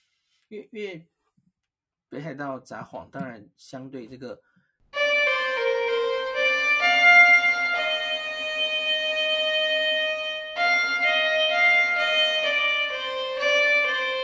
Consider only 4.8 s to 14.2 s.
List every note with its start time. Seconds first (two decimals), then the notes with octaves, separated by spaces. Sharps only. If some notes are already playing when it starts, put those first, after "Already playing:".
4.95 D5
5.26 C5
5.57 A#4
5.88 C5
6.35 D5
6.82 F5
7.76 D#5
10.57 F5
11.04 D#5
11.51 F5
11.98 D#5
12.45 D5
12.91 C5
13.39 D5
13.86 C5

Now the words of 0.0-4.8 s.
因为因为北海道札幌当然相对这个